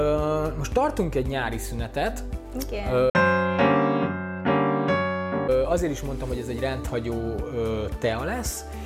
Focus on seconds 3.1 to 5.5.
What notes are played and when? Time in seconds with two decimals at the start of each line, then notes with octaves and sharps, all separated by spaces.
3.15 F#2 C5
3.59 D3 G3 A#3 C#4
4.02 F#2
4.45 D3 G3 A#3 C#4
4.88 F#2 C#5
5.32 D3 G3 A#3 C#4